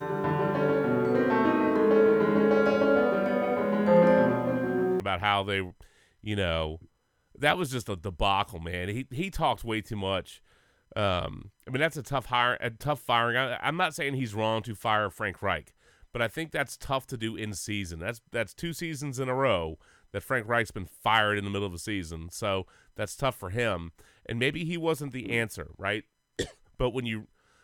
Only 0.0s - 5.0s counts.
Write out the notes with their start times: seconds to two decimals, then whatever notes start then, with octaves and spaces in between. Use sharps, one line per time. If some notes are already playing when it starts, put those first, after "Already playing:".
Already playing: D3 G4
0.09 G3
0.24 D3
0.39 G3
0.54 C#4 A4
0.69 C#4
0.84 B2
0.99 B2
1.05 B4
1.14 C4 A#4
1.30 A3
1.45 D#4
1.60 A3
1.75 G#3 A4
1.91 C#4
2.06 D#3
2.20 G#3
2.35 C#4
2.51 C#4
2.66 C#4 D5
2.81 C#4
2.96 B3
3.12 G3
3.26 B3 C#5
3.42 B3
3.57 G#3
3.73 G#3
3.86 F3 C5
3.97 C5
4.02 C4
4.07 D5
4.17 B2
4.32 B2
4.47 C4
4.63 F#3
4.78 F#3